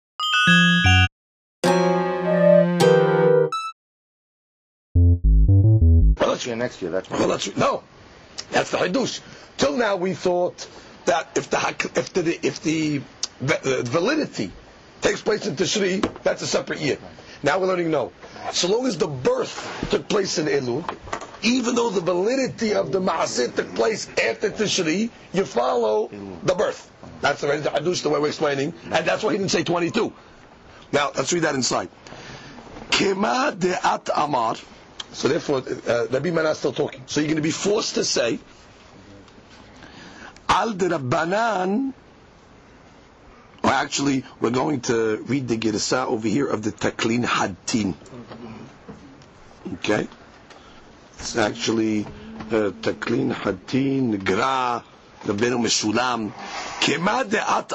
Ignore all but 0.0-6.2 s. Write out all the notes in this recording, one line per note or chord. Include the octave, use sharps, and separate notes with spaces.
D#6 G7
D#6 F#6 E7
F3 G#6 E7 G7
F#2 F#5 D7 F7 G7
F2 F3 F#3 G#5
D5 D#5
D#3 G4 A#4 B4
E6
F2
G#1
G2
A2
E2
G#1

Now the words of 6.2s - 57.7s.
Well, year next year? That's Well, that's no. That's the hadush. Till now, we thought that if the if the if the validity takes place in Tishri, that's a separate year. Now we're learning no. So long as the birth took place in Elul, even though the validity of the Maaser took place after Tishri, you follow the birth. That's the hadush, the way we're explaining, and that's why he didn't say 22. Now let's read that inside. Kema de'at amar. So therefore, uh, Rabbi Mana is still talking. So you're going to be forced to say, Al de Rabbanan, well, actually, we're going to read the Girsa over here of the Taklin Hadtin. Okay? It's actually uh, Taklin Hadtin, Gra, ben Meshulam. Kema de'at